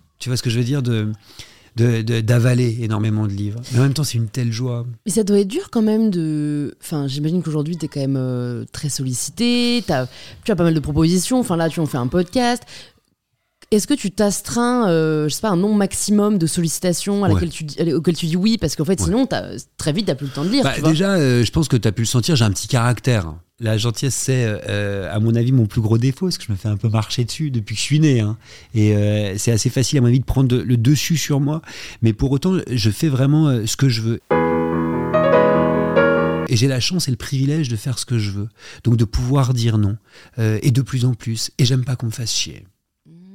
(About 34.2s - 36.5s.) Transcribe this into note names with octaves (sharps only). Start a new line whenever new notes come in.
E2 G#4 B4
E2
E2
B2
E2 D#5
C#5
G#3 B4 D#5
E2
G#3
E2 A#4 C#5
E2